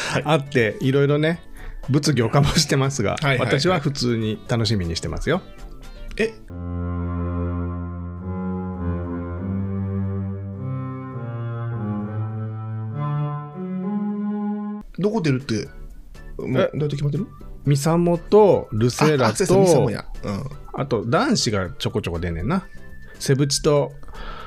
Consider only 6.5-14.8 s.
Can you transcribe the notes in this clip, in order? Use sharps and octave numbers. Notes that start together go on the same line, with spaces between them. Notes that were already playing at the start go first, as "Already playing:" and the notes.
Already playing: F2
F#2
F2
F2
G2
C3
A#2
G#2
A2
A2
D3
F#3
G#3
G#3